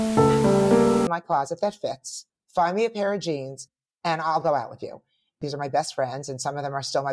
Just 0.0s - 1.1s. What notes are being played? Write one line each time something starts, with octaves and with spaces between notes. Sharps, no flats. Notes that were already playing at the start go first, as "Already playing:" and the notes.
Already playing: A3
C#2 A4
G3
A#3